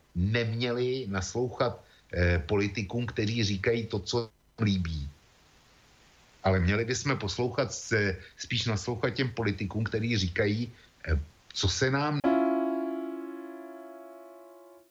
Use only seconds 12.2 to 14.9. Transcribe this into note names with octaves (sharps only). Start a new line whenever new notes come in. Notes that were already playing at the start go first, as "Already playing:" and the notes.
C#4 E4 F4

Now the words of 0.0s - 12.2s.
neměli naslouchat e, politikům, kteří říkají to, co líbí. Ale měli bychom poslouchat, spíš naslouchat těm politikům, kteří říkají, eh, co se nám